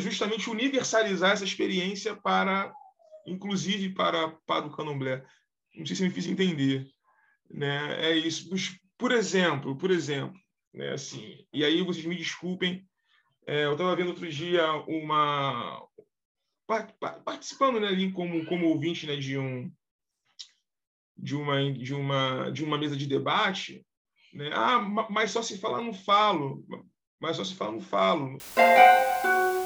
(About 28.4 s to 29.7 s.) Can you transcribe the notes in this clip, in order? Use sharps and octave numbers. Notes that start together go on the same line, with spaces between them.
C5 D#5 F5 A5
C5 F#5 G5
F#4